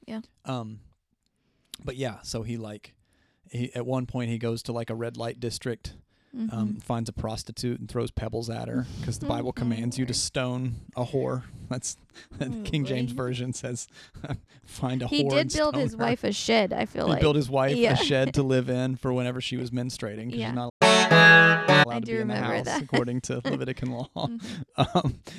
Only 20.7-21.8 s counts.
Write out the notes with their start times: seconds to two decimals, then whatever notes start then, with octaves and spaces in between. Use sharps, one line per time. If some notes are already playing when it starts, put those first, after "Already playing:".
20.82 F#3 A3
21.11 E3 G#3
21.68 D3 F#3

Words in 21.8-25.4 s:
allowed to be in the house that. according to Levitican law. Mhm. Um,